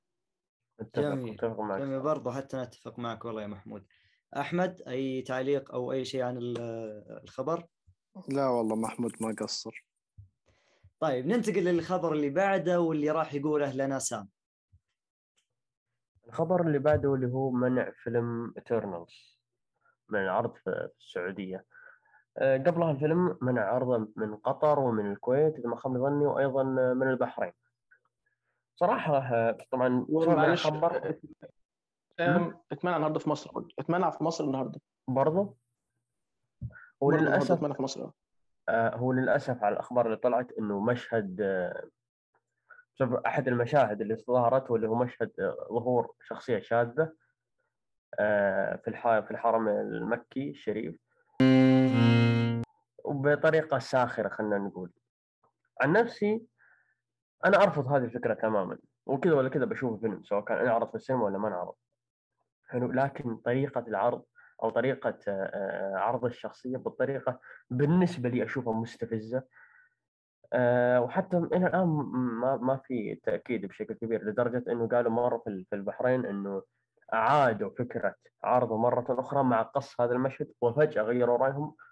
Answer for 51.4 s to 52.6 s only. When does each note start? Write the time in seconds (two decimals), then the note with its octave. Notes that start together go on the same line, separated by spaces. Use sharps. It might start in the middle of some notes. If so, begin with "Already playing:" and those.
Already playing: C3 C4
51.91 A#2 A#3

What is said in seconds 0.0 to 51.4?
اتفق جميل. أتفق معك. جميل. برضه حتى نتفق معك والله يا محمود. أحمد أي تعليق أو أي شيء عن ال- الخبر؟ لا والله محمود ما قصر. طيب ننتقل للخبر اللي بعده واللي راح يقوله لنا سام. الخبر اللي بعده اللي هو منع فيلم ايترنالز من العرض في السعودية. آه، قبلها الفيلم منع عرضه من قطر ومن الكويت إذا ما خاب ظني وأيضا من البحرين. صراحة آه، طبعا معلش خبر؟ سام اتمنع النهارده في مصر. اتمنع في مصر النهارده برضه النهارده وللأسف اتمنع في مصر آه، هو للأسف على الأخبار اللي طلعت إنه مشهد آه، أحد المشاهد اللي ظهرت واللي هو مشهد آه، ظهور شخصية شاذة آه، في الح- في الحرم المكي الشريف